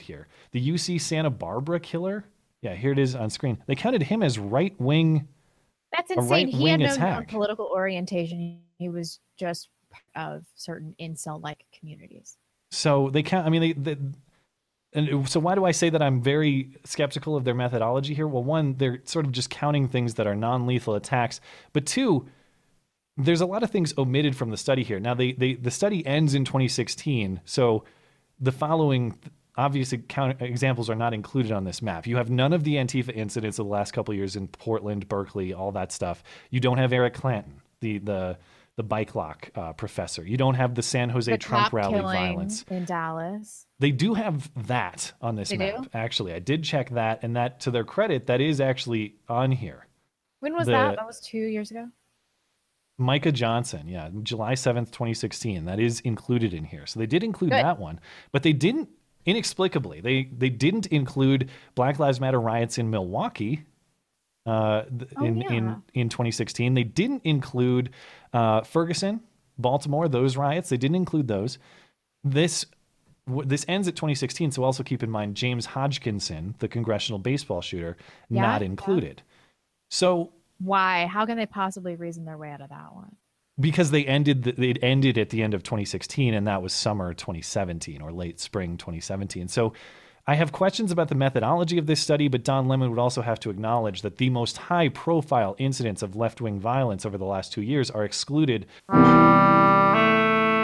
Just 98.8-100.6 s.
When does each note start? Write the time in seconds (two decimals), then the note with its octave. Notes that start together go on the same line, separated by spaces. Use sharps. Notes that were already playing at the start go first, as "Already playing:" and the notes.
98.92 C2 C3 E3 G3 B3
99.94 A3